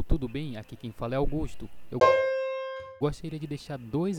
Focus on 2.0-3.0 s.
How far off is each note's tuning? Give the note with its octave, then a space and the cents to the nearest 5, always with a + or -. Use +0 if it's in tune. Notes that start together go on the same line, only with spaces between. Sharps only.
C5 +15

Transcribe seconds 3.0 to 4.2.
gostaria de deixar dois